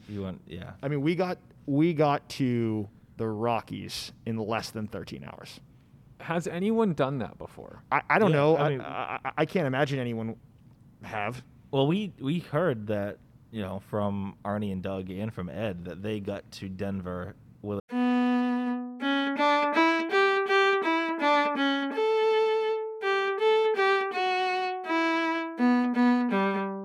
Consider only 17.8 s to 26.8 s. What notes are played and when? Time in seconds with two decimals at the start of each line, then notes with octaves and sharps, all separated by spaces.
17.92 B3
19.01 C#4
19.37 D4
19.74 E4
20.11 G4
20.47 G4
20.83 E4
21.20 D4
21.57 C#4
21.93 A4
23.02 G4
23.39 A4
23.76 G4
24.13 F#4
24.86 E4
25.58 B3
25.95 B3
26.31 G3